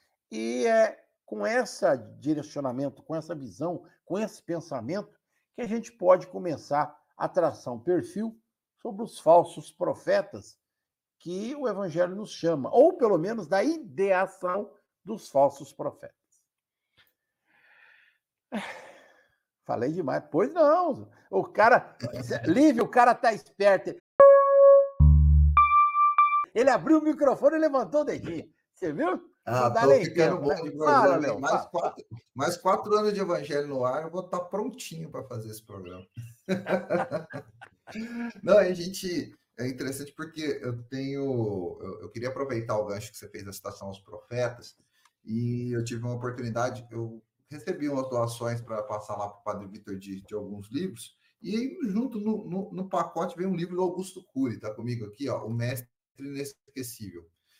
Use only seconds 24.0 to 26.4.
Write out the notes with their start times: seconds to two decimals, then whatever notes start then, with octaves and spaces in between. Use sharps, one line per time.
24.20 C#5
25.00 D2
25.57 D6
26.18 D6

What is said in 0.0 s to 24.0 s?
E é com esse direcionamento, com essa visão, com esse pensamento, que a gente pode começar a traçar um perfil sobre os falsos profetas que o Evangelho nos chama, ou pelo menos da ideação dos falsos profetas. Falei demais. Pois não. O cara. Lívio, o cara tá esperto.